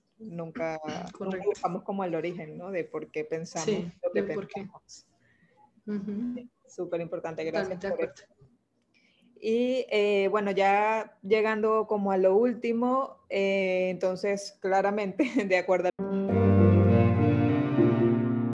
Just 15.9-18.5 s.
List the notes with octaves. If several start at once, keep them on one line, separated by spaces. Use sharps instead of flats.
G3
G2 A#3
G3
F3
F3
A#2
A#2 D3
C3
A#2